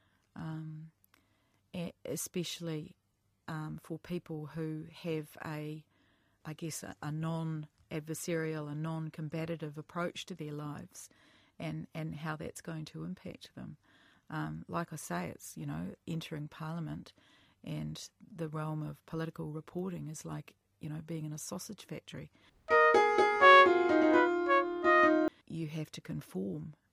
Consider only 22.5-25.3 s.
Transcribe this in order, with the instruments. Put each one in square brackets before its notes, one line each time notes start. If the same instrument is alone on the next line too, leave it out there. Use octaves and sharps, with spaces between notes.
[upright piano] A#4 [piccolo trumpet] D#5
[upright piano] G#4
G#4
[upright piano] F#4 [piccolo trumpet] C#5
[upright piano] F4
D#4
D#4
[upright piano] F4 [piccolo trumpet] B4
[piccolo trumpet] C#5
[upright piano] F4 [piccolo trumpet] D#5
[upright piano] D#4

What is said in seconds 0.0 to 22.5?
um, especially um, for people who have a, I guess, a, a non adversarial and non combative approach to their lives and, and how that's going to impact them. Um, like I say, it's, you know, entering Parliament and the realm of political reporting is like, you know, being in a sausage factory.